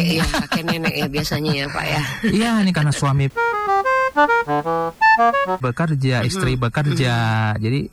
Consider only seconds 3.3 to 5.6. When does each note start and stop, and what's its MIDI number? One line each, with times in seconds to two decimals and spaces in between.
3.37 3.52 70
3.53 3.66 68
3.67 3.81 67
3.85 4.08 72
4.16 4.24 62
4.28 4.41 70
4.47 4.60 50
4.65 4.88 52
5.02 5.15 81
5.18 5.29 58
5.33 5.44 73
5.46 5.54 54